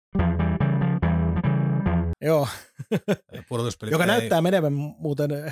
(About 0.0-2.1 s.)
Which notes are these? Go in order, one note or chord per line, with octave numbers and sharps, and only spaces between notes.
G3
E2 F3
E3 G3
C#3 E3 G3
F3
E2 E3 G3
F3
C#3 E3 G3
E2 F3